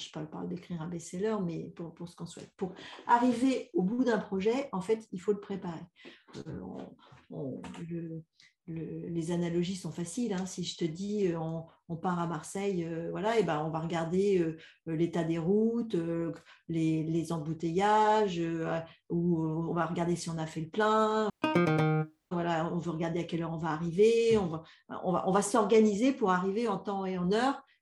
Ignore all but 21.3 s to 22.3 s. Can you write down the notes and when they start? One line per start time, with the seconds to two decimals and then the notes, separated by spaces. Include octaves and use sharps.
21.44 D#4
21.55 F3
21.67 D#3
21.78 D#3